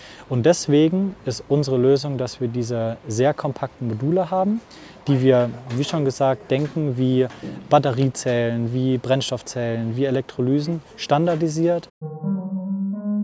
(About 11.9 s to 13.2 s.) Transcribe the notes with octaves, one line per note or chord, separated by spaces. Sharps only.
D#3
D#3
G3
F#3
G3
F#3
G3
G#3